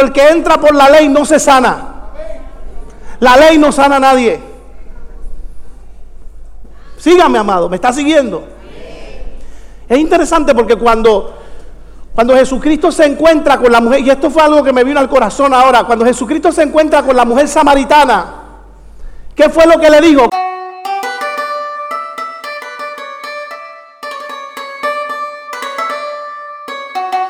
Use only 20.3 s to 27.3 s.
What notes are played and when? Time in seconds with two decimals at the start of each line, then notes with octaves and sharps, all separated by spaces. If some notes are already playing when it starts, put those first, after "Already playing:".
20.32 F#4
20.85 G4
21.03 B4
21.21 D5
21.38 D5
21.91 E5
22.18 E5
22.44 D5
22.62 B4
22.79 D5
22.98 C#5
23.24 D5
23.51 E5
24.03 D5
24.11 C#5
24.20 D5
24.29 C#5
24.57 C#5
24.83 D5
25.09 D5
25.53 B4
25.62 C#5
25.78 E5
25.90 D5
26.68 C#5
26.95 F#4
27.12 F#4